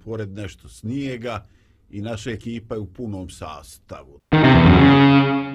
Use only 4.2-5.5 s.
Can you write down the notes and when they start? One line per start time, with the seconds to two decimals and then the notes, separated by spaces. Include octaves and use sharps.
4.33 D#3
4.44 C3
4.55 E2
4.66 F#2
4.77 C#3